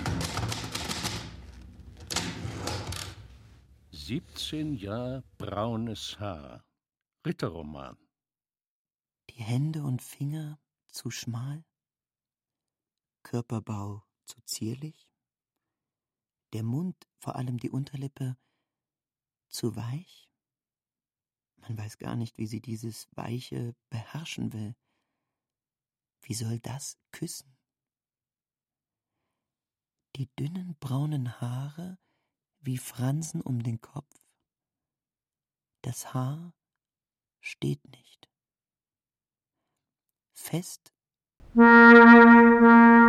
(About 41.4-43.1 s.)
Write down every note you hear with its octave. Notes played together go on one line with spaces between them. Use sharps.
A#3
A#3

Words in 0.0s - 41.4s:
Siebzehn Jahre braunes Haar. Ritterroman. Die Hände und Finger zu schmal, Körperbau zu zierlich, der Mund, vor allem die Unterlippe, zu weich? Man weiß gar nicht, wie sie dieses Weiche beherrschen will. Wie soll das küssen? Die dünnen braunen Haare wie Fransen um den Kopf. Das Haar steht nicht. Fest